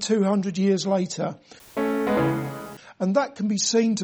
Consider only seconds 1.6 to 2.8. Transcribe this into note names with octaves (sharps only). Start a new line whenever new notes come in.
A3 C#4
G#3 B3
C#3 E3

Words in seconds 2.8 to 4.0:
And that can be seen to